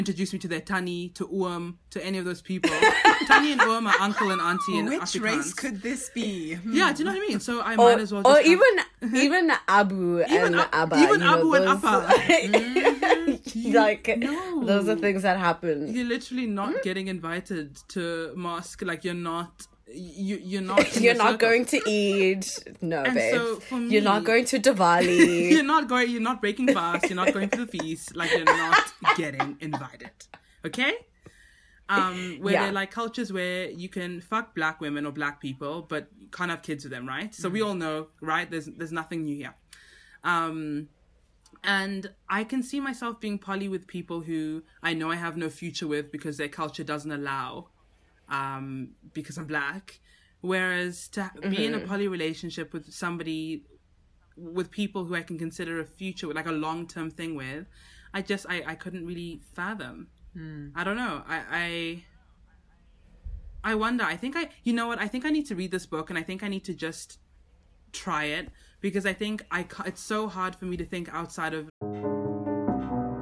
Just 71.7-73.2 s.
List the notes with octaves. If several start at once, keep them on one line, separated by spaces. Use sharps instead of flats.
G#2
G#3 D4
G#2
G#3 D4
C2
B2 B3